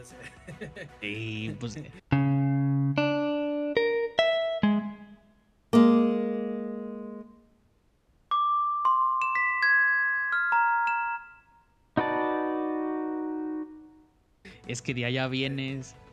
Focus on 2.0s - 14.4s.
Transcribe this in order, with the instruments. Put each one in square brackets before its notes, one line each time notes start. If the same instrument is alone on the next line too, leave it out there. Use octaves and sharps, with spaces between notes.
[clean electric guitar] C#3
D4
A#4
E5
G#3
[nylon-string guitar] G#3 A#3
[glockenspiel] D6
C6
E7
B6
G#6
F6
A#5
E7
[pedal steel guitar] D#4 F#4 B4 D5 A5